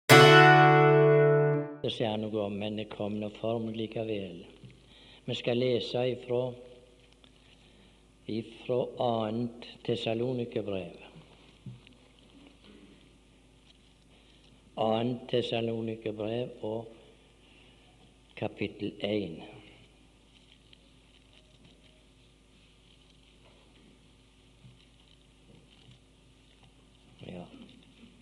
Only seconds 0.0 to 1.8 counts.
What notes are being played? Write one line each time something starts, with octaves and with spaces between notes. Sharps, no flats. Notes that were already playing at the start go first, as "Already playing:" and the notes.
D3 D4 E4 F#4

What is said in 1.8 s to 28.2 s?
å si noe om, men det kom nå for likevel. Vi skal lese ifra ifra annet Tessalonikerbrev. Annet Tessalonikerbrev og kapittel 1. Ja,